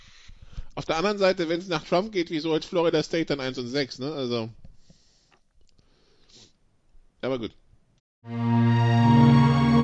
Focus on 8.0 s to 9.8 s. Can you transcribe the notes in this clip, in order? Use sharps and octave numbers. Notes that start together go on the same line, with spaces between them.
A#2 A#3
A#5
D#2 C#3 A#3 C#6
C#6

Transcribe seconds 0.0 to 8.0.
Auf der anderen Seite, wenn es nach Trump geht, wieso als Florida State dann 1 und 6, ne? Also. Aber gut.